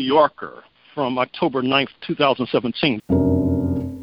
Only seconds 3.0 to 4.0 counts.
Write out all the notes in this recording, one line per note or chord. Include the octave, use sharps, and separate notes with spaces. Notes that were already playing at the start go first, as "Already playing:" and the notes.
F1 F#2 D4 A#4